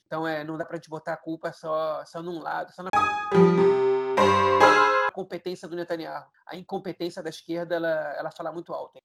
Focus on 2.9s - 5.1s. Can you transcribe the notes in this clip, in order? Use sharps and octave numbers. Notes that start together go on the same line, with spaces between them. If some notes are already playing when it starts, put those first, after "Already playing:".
G#5 D#6
F3 G3
C3
G2 C5
G#4 C5 G#5 B5 E6 F6